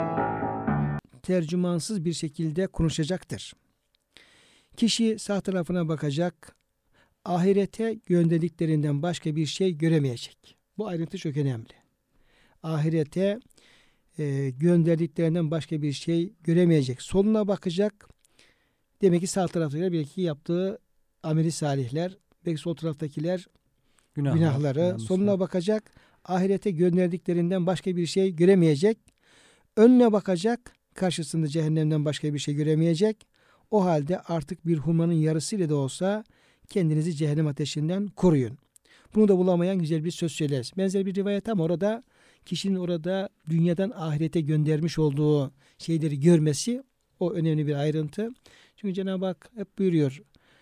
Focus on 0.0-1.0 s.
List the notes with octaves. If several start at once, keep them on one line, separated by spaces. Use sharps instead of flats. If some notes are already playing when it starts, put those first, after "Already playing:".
Already playing: A2 E3 E5
A1
A1
D2